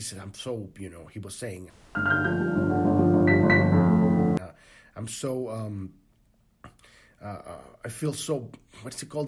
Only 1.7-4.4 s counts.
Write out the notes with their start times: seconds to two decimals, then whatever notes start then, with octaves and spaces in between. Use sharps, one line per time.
1.95 G1 F6
2.06 F6
2.10 D3 G6
2.24 F3 G6
2.40 G2
2.55 G1
2.70 D3
2.84 G1
2.99 F3
3.13 G1
3.27 G2 B6
3.43 G1
3.50 B6
3.58 F3
3.72 F2
3.87 A3
4.02 F2
4.17 D3